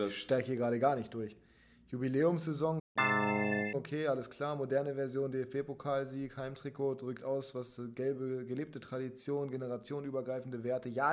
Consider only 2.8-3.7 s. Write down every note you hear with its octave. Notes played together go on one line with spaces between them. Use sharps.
G#2 C3 A6 C7 E7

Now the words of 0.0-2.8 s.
das, steige hier gerade gar nicht durch. Jubiläumssaison,